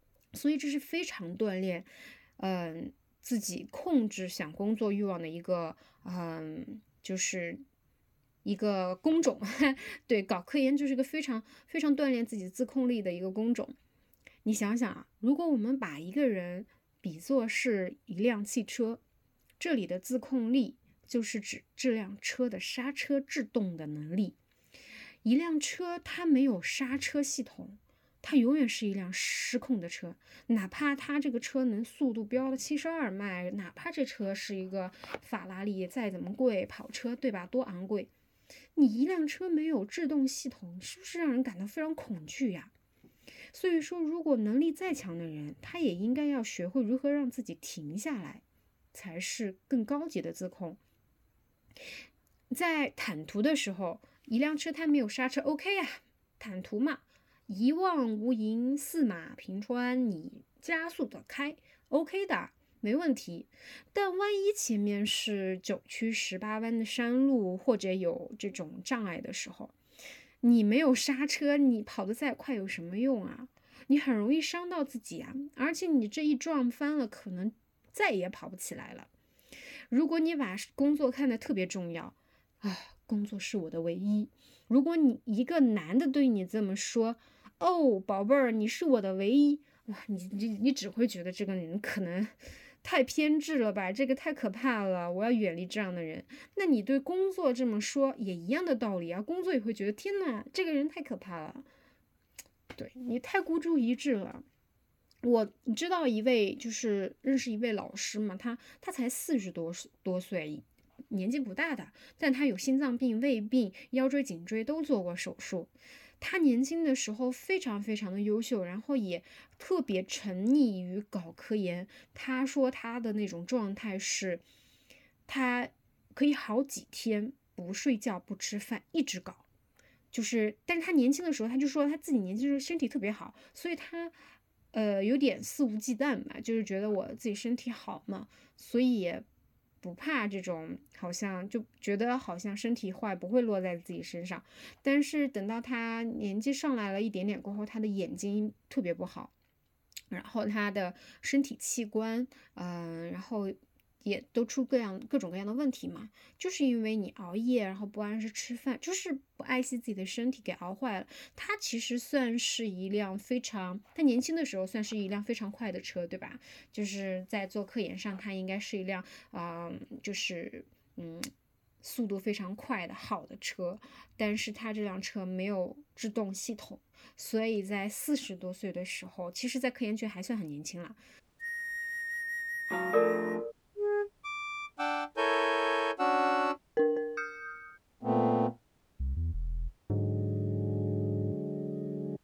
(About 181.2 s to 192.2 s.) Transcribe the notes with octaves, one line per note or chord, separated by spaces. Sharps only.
A#6
C#2 F#3 F5
G2 F3 A3 A4 A#4 D5
G#4
D6
D4 F#5 G5 D6 E6
E4 A4 A#4 C#5 G#5 G6
C#4 D4 F#4 F#5 E6
D4 A#4
A#4
D#6 F6 G6 C#7
A#2 A3 B3 C4
C2
E2
E1
G#2 D3 F#3 G#3